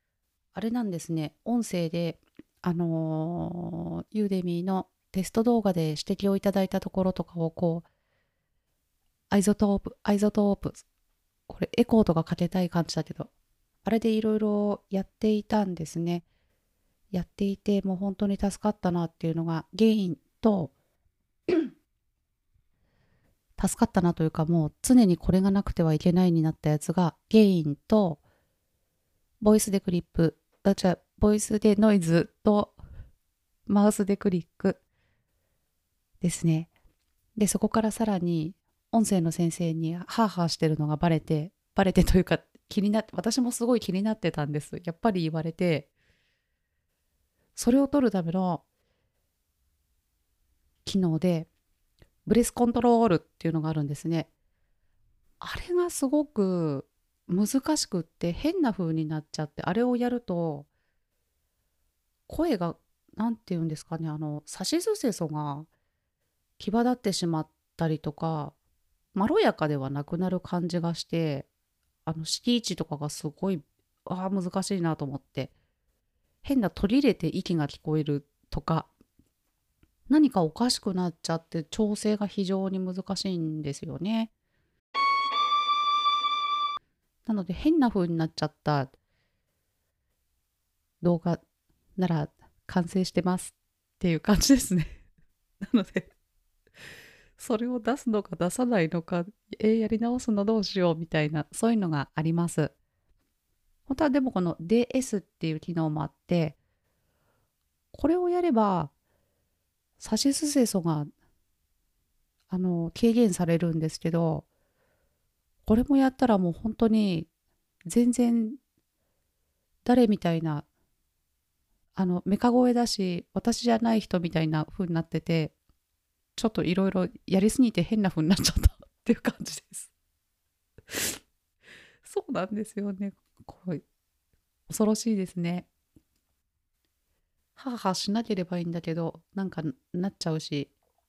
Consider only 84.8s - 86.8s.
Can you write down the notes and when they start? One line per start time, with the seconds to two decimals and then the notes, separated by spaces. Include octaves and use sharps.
84.95 C#6
85.33 D6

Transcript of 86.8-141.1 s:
なので変な風になっちゃった動画なら完成してますっていう感じですね。なのでそれを出すのか出さないのか、えー、やり直すのどうしようみたいな、そういうのがあります。本当はでもこの DS っていう機能もあって、これをやれば、さしすせそがあの、軽減されるんですけど、これもやったらもう本当に全然誰みたいな、あの、メカ声だし、私じゃない人みたいな風になってて、ちょっといろいろやりすぎて変な風になっちゃったっていう感じです。そうなんですよね。こう恐ろしいですね。はあはしなければいいんだけど、なんかなっちゃうし、